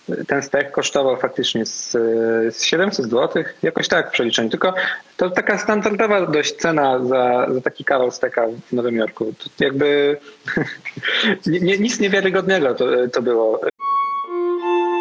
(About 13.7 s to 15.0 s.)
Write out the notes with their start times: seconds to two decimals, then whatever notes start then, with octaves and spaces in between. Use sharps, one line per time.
13.82 C#6
14.27 F4
14.60 F4 A5